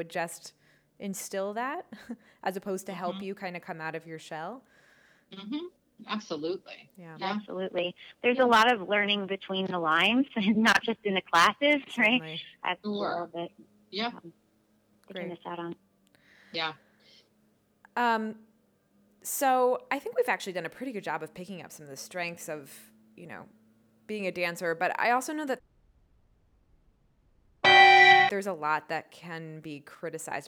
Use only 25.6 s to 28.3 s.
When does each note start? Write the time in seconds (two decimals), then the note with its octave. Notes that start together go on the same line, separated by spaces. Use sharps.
27.65 C2 F#4 G5 B6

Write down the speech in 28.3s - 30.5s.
there's a lot that can be criticized